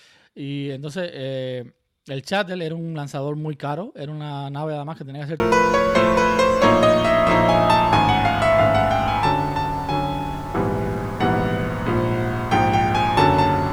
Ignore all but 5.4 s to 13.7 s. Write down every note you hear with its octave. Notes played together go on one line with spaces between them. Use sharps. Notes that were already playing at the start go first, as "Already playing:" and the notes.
Already playing: A2 F3 A3 A#4
B4
C#5
A2 F3 A3 C5
B4
C5
A#1 A2 F3 A#3 D#4 C#5
D#5
E5
A#1 A2 F3 A#3 D#4 E5
G#5
A5
A1 G#2 D#3 G#5
F#5
F5
E5
A1 G#2 D#3 F5
F#5
G5
G#5
F#2 D3 F#3 A5
A5
F#2 D3 F#3 G#5
A#1 G#2 E3 G3 B3
A#1 G#2 E3 G3 B3 F#5
A#1 G#2 F3
A#1 G#2 F3 G5
G5
G#5
F#1 F#2 D3 F#3 A5
A5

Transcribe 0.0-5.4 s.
Y entonces eh, el Shuttle era un lanzador muy caro, era una nave además que tenía que ser